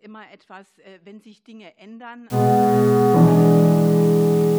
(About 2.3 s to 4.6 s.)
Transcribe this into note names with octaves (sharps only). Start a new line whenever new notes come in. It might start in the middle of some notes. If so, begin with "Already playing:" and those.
Already playing: B2 G#3 B3
E3 G#3 D4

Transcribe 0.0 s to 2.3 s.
immer etwas, äh, wenn sich Dinge ändern,